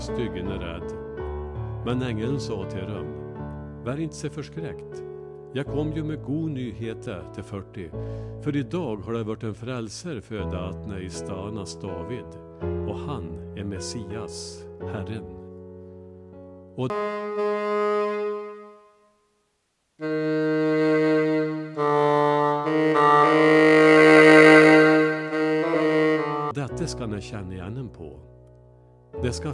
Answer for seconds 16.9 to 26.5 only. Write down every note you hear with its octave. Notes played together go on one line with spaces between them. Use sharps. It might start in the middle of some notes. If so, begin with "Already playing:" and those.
Already playing: G#3
G#3
D#3
D3
D#3
D3
D#3
D#3
E3
D#3
D3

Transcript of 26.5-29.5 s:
detta ska ni känna igen på. Det ska